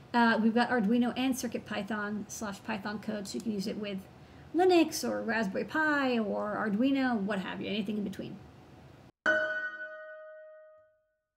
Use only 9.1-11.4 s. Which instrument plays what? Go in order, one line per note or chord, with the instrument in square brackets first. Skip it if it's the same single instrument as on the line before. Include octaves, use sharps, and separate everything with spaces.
[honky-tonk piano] D#5 F#6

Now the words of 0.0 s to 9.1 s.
Uh, we've got Arduino and CircuitPython slash Python code, so you can use it with Linux or Raspberry Pi or Arduino, what have you, anything in between.